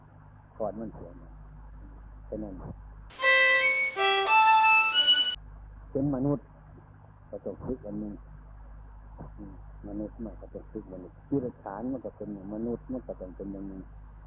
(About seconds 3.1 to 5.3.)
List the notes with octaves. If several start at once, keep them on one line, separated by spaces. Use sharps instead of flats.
C5 B6
C#7
G4 E5
A5 E6
E6
F#6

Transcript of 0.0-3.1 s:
ก่อนมันเสียนะฉะนั้น